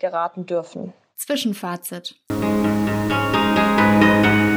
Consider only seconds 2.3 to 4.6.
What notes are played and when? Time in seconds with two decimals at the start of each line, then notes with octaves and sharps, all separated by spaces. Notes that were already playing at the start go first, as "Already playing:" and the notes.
Already playing: G#2 C#4
2.42 G#3
2.64 G#2
2.87 G#2
3.10 G#2 C#4
3.33 G#3 D#4
3.56 G#3 G#4
3.78 G#2 B4
4.01 G#2 D#5
4.23 G#2 F#5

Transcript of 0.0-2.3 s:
geraten dürfen. Zwischenfazit.